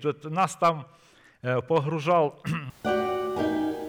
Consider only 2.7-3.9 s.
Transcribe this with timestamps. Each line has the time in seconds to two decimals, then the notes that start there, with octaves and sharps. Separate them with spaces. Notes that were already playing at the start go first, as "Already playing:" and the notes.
2.85 F#4 G4 D5 F#5
3.36 D#4 G4 A#4 G#5